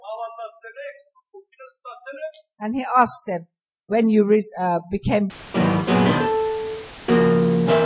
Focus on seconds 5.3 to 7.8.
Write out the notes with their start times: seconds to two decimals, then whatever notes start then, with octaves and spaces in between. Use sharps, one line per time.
5.54 G#2 D#3 E3 F#3 G3
5.87 F#2 A#2 F#3 G#3 B3 C4
6.06 B2 D#3 D4 C5 B5
6.20 A4
7.08 C#3 F3 A#3 F#4
7.67 E3 C4 A#4 C5 E5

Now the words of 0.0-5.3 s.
հավատացել եք, ոգին ստացել եք, And he asked them, when you re- uh, became